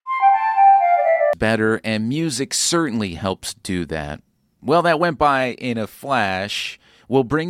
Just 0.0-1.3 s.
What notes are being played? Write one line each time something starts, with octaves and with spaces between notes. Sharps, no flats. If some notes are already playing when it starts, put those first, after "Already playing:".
C6
G5
A5
G5
F5
D5
E5
D5